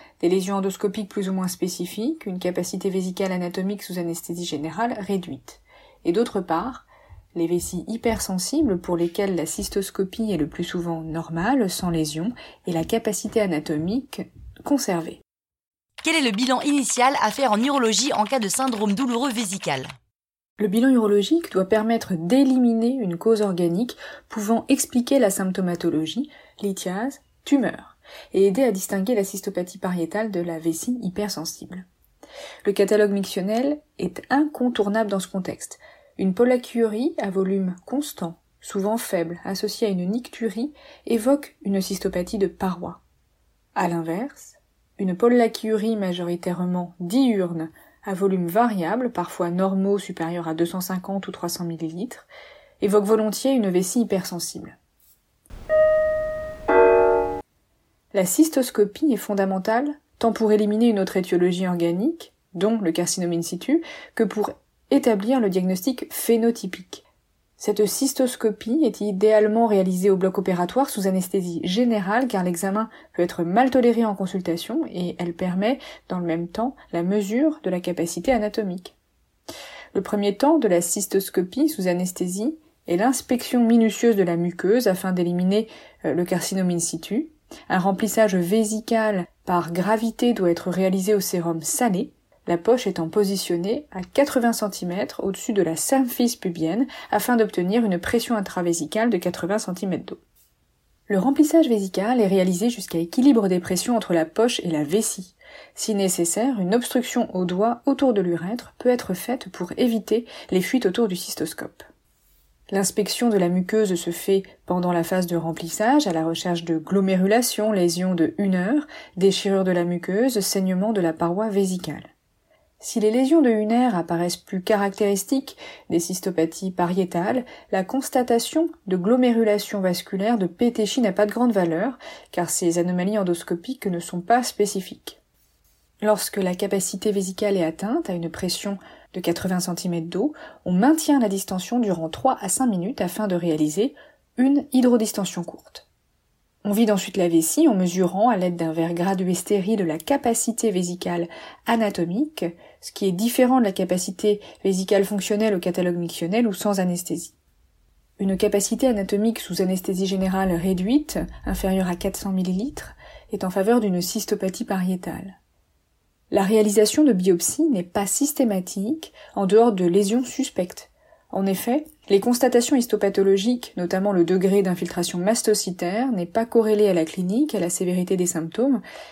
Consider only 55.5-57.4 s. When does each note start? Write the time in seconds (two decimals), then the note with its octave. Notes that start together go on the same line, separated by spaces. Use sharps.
55.70 D#5
56.68 D4 F#4 A#4 D5 E5 G#5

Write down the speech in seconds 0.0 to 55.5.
des lésions endoscopiques plus ou moins spécifiques, une capacité vésicale anatomique sous anesthésie générale réduite. Et d'autre part, les vessies hypersensibles pour lesquelles la cystoscopie est le plus souvent normale, sans lésion, et la capacité anatomique conservée. Quel est le bilan initial à faire en urologie en cas de syndrome douloureux vésical? Le bilan urologique doit permettre d'éliminer une cause organique pouvant expliquer la symptomatologie, lithiase, tumeur, et aider à distinguer la cystopathie pariétale de la vessie hypersensible. Le catalogue mictionnel est incontournable dans ce contexte, une pollacurie à volume constant, souvent faible, associée à une nicturie, évoque une cystopathie de paroi. À l'inverse, une pollacurie majoritairement diurne, à volume variable, parfois normaux supérieurs à 250 ou 300 ml, évoque volontiers une vessie hypersensible.